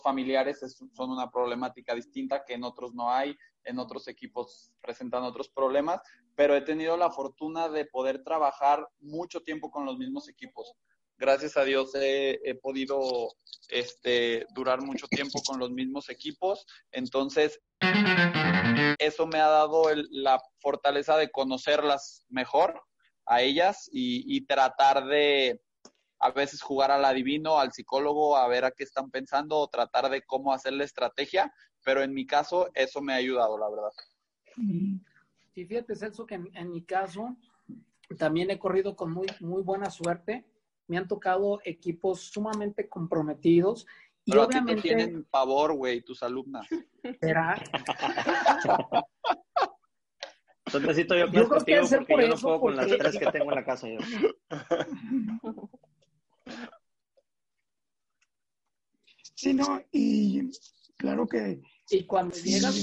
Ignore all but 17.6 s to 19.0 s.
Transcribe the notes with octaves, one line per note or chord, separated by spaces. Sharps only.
F#3
G#3
F#3
F3
D#3
F2
F#2
A#2
D3